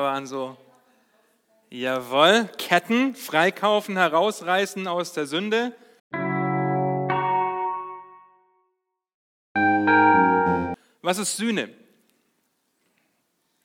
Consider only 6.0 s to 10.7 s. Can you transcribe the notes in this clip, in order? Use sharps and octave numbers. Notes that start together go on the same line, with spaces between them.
C#3 F#3 E4
F#4 A#5 C#6
G#2 G5
A#4 G5 G#5
F#2
F2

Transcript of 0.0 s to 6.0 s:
waren so, jawohl, Ketten, freikaufen, herausreißen aus der Sünde.